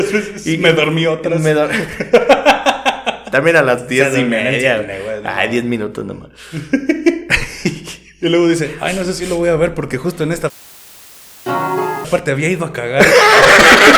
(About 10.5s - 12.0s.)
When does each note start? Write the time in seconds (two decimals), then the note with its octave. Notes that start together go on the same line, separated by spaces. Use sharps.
11.46 D#3 F#3 A#3 C#4 F4 F#4
11.77 G#4 A5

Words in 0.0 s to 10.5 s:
muchas veces, me dormí otras. me dor- también a las diez y media. No. Ay, diez minutos nomás. Y luego dice, ay, no sé si lo voy a ver porque justo en esta